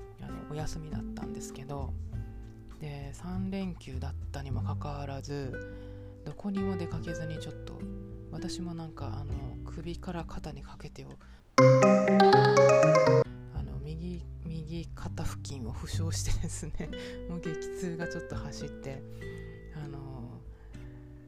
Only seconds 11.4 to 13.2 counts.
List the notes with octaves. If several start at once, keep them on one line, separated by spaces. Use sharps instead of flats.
C3 C5
G3 D#5
G3
G4
C3 G#4
G#4
C3 C#5
D#5
D#3 D#5
C5
C3 A#4